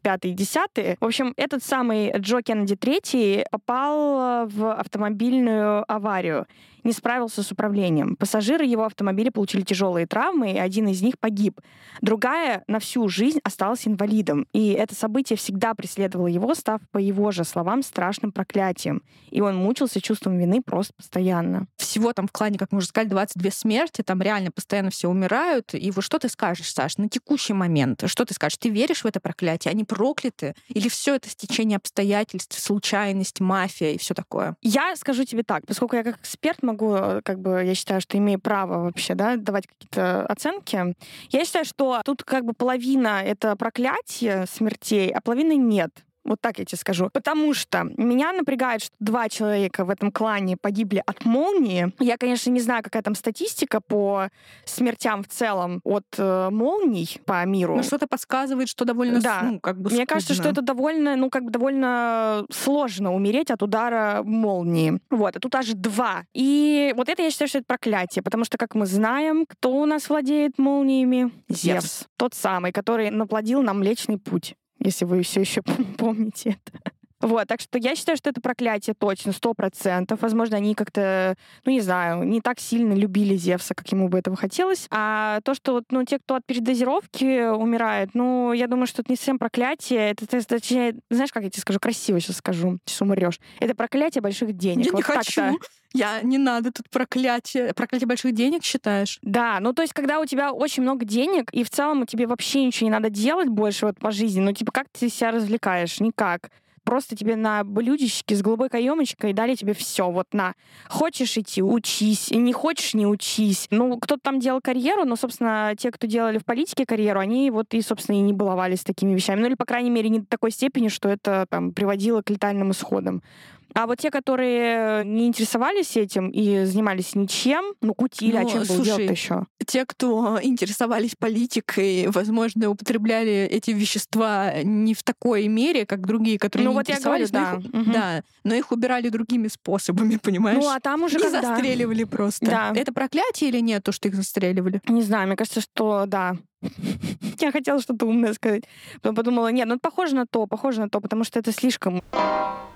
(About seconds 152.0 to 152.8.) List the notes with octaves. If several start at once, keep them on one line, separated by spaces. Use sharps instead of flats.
D#3 G3 C4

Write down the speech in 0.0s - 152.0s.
пятый, и десятые. В общем, этот самый Джо Кеннеди третий попал в автомобильную аварию не справился с управлением. Пассажиры его автомобиля получили тяжелые травмы, и один из них погиб. Другая на всю жизнь осталась инвалидом. И это событие всегда преследовало его, став, по его же словам, страшным проклятием. И он мучился чувством вины просто постоянно. Всего там в клане, как мы уже сказали, 22 смерти, там реально постоянно все умирают. И вот что ты скажешь, Саш, на текущий момент? Что ты скажешь? Ты веришь в это проклятие? Они прокляты? Или все это стечение обстоятельств, случайность, мафия и все такое? Я скажу тебе так, поскольку я как эксперт могу, как бы, я считаю, что имею право вообще, да, давать какие-то оценки. Я считаю, что тут как бы половина— это проклятие смертей, а половины нет. Вот так я тебе скажу. Потому что меня напрягает, что два человека в этом клане погибли от молнии. Я, конечно, не знаю, какая там статистика по смертям в целом от э, молний по миру. Ну, что-то подсказывает, что довольно, Да. ну, как бы Мне кажется, что это довольно, ну, как бы довольно сложно умереть от удара молнии. Вот, а тут аж два. И вот это я считаю, что это проклятие, потому что, как мы знаем, кто у нас владеет молниями? Зевс. Тот самый, который наплодил нам Млечный Путь, если вы все еще помните это. Вот, так что я считаю, что это проклятие точно, сто процентов. Возможно, они как-то, ну, не знаю, не так сильно любили Зевса, как ему бы этого хотелось. А то, что, вот, ну, те, кто от передозировки умирает, ну, я думаю, что это не совсем проклятие. Это, это, точнее, знаешь, как я тебе скажу, красиво сейчас скажу, сейчас умрешь. Это проклятие больших денег. Я не Вот так-то. хочу. Я не надо тут проклятие. Проклятие больших денег считаешь? Да, ну то есть, когда у тебя очень много денег, и в целом тебе вообще ничего не надо делать больше вот по жизни, ну типа как ты себя развлекаешь? Никак. Просто тебе на блюдечке с голубой каемочкой дали тебе все. Вот на. Хочешь идти, учись. Не хочешь, не учись. Ну, кто-то там делал карьеру, но, собственно, те, кто делали в политике карьеру, они вот и, собственно, и не баловались такими вещами. Ну, или, по крайней мере, не до такой степени, что это там приводило к летальным исходам. А вот те, которые не интересовались этим и занимались ничем, ну, кутили, а Ну, чем было слушай, делать еще? Те, кто интересовались политикой, возможно, употребляли эти вещества не в такой мере, как другие, которые Ну, не вот я интересовались, говорю, но да. их- Мгм. да, но их убирали другими способами, понимаешь? Ну, а там уже и когда? застреливали просто. Да. Это проклятие или нет, то, что их застреливали? Не знаю, мне кажется, что да. Я хотела что-то умное сказать. Потом подумала, нет, ну это похоже на то, похоже на то, потому что это слишком